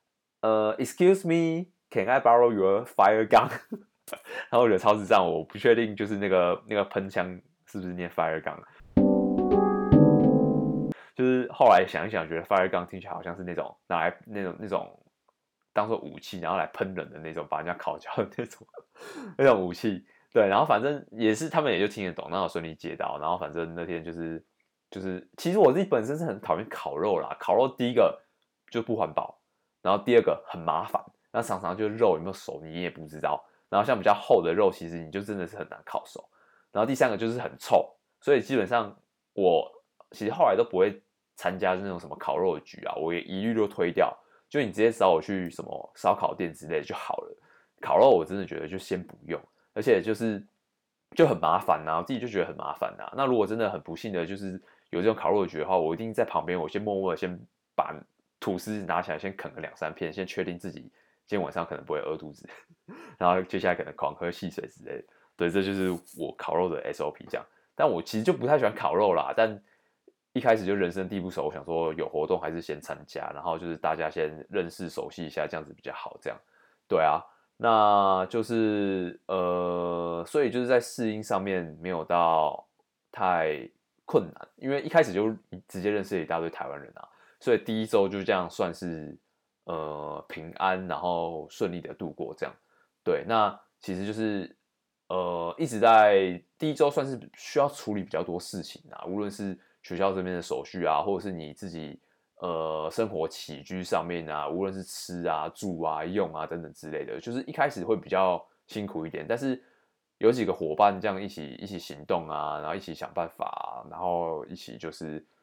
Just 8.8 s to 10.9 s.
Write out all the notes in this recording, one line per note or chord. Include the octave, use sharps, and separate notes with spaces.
G3 B3 C4 D4
F#4
G3 G4 G#4
D3 D#3 G#3 B3 C4 D4
A3 C4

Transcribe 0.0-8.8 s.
：“呃，excuse me。” Can I borrow your fire gun？然后我觉得超智障，我不确定就是那个那个喷枪是不是念 fire gun。